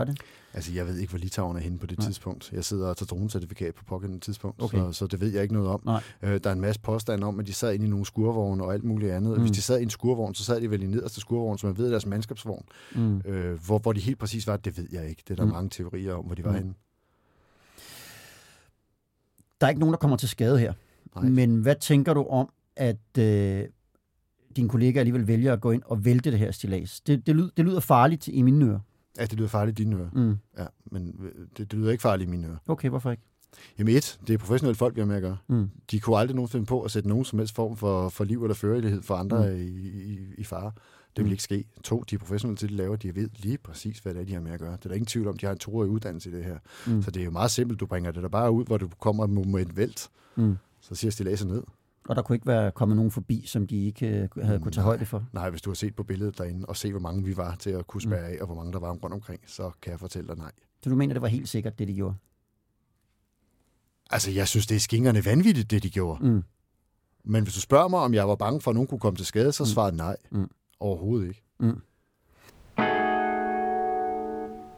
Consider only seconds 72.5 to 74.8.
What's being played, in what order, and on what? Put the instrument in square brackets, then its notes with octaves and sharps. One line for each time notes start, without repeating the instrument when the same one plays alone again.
[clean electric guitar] A3 B3 D#4 F#4 G#4 A4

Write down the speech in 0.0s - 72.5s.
det? Altså, jeg ved ikke, hvor Litauen er henne på det Nej. Tidspunkt. Jeg sidder og tager dronecertifikat på pågældende tidspunkt, Okay. så, så det ved jeg ikke noget om. Nej. Øh, der er en masse påstande om, at de sad inde i nogle skurvogne og alt muligt andet. Mm. Hvis de sad i en skurvogn, så sad de vel i nederste skurvogn, som man ved er deres mandskabsvogn. Mm. Øh, hvor, hvor de helt præcis var, det ved jeg ikke. Det er der Mm. mange teorier om, hvor de var mm. henne. Der er ikke nogen, der kommer til skade her. Nej. Men hvad tænker du om, at øh, din kollega alligevel vælger at gå ind og vælte det her stilas? Det, det, lyder, det lyder farligt i mine ører. Ja, det lyder farligt i dine ører. Mm. Ja, men øh, det, det lyder ikke farligt i mine ører. Okay, hvorfor ikke? Jamen et, det er professionelle folk, vi har med at gøre. Mm. De kunne aldrig nogensinde på at sætte nogen som helst form for, for liv eller førlighed for andre mm. i, i, i fare. Det vil Mm. ikke ske. To, de er professionelle til, det laver, de ved lige præcis, hvad det er, de har med at gøre. Det er der ingen tvivl om, de har en toårig uddannelse i det her. Mm. Mm. Så det er jo meget simpelt. Du bringer det der bare ud, hvor du kommer med et vælt. Mm. Så siger stillaser ned. Og der kunne ikke være kommet nogen forbi, som de ikke øh, havde kunne tage Nej. højde for? Nej, hvis du har set på billedet derinde, og se, hvor mange vi var til at kunne spærre af, og hvor mange der var rundt omkring, så kan jeg fortælle dig nej. Så du mener, det var helt sikkert, det de gjorde? Altså, jeg synes, det er skingerne vanvittigt, det de gjorde. Mm. Men hvis du spørger mig, om jeg var bange for, at nogen kunne komme til skade, så Mm. svarede nej. Mm. Overhovedet ikke. Mm.